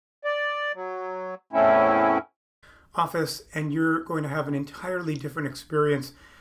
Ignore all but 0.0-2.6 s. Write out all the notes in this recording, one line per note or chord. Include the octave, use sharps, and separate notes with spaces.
D5
F#3
E2 A2 A3 C4 C#4 E4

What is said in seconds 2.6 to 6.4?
office and you're going to have an entirely different experience